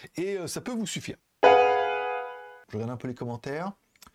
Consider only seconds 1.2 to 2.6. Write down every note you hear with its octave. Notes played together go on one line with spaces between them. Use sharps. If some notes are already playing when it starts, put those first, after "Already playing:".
G#4 B4 F5 F#5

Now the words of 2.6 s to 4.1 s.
Je regarde un peu les commentaires.